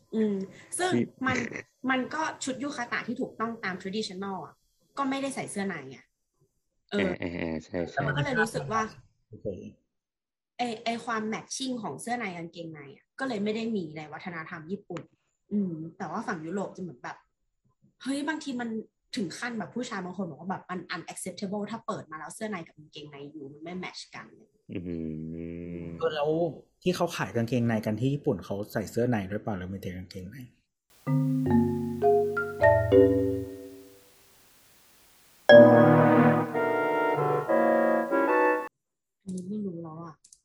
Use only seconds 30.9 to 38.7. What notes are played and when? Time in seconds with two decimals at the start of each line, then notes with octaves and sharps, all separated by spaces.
31.07 D3 C4
31.46 G2 A#3
32.02 G#4 F5
32.37 F6
32.60 F2 A2 D5 E5 A5 A#6
32.92 C#4 D4 G4 B4
35.49 A#2 D#3 B3 D5
36.54 B2 D3 D#4 A#4 E5 F5
37.16 C#2 G2 B2 D3
37.49 B2 F3 A#3 E4 C#5 D#5
38.10 C2 G3 C#4 E4 F4 C#5
38.27 C#4 D#4 F#4 B4 A5